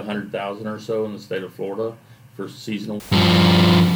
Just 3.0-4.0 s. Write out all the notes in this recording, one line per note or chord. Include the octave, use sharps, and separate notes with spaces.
G2 F3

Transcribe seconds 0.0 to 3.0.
100,000 or so in the state of Florida for seasonal